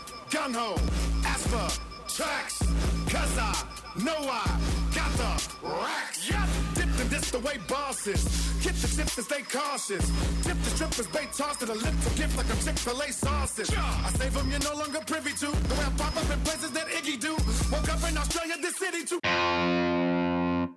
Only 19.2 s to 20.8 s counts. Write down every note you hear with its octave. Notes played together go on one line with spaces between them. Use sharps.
F2 F3